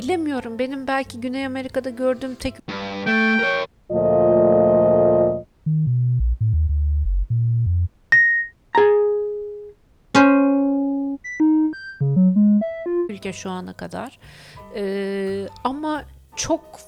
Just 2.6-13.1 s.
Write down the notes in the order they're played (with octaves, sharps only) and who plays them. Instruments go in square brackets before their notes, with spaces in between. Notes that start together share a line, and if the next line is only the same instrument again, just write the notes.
[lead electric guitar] G2
[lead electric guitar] A3 [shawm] G5
[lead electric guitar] A#4 C#5
[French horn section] D2 A#2 F3 A3 F4 D#5
[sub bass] D#3
B2
A#1
A2
D#2
D2
F#1
A#2
F2
[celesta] A#6
[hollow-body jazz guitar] G#4 A#5
[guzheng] C#4 C5
[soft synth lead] B6
D#4
G6
C#3
F#3
G#3
E5
F4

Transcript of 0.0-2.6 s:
bilemiyorum benim belki Güney Amerika'da gördüğüm tek